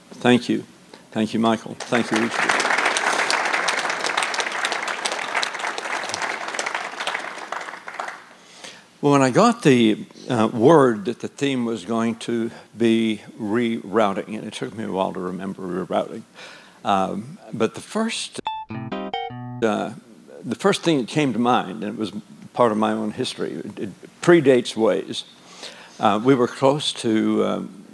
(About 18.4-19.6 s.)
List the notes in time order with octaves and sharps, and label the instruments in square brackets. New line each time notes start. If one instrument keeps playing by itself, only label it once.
[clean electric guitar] A5
A2 C3
G3 C4 D#4 F4 G4 D#5
A#4 F#5 G5
B2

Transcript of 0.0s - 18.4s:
thank you. Thank you, Michael. Thank you, each of you. Well, when I got the uh, word that the theme was going to be rerouting, and it took me a while to remember rerouting, um, but the first,